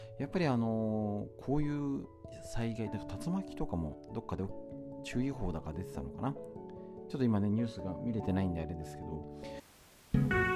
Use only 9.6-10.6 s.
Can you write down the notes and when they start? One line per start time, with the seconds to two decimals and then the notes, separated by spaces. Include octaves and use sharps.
10.14 C#3 G#3 B3
10.31 A#1 F2 A2 F#4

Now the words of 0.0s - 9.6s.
やっぱりあのー、こういう災害なんか竜巻とかもどっかで注意報だか出てたのかな。ちょっと今ねニュースが見れてないんであれですけど